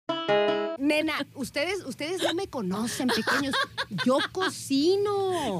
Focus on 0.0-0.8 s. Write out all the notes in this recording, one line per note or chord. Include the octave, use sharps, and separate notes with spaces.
E4
G#3
E4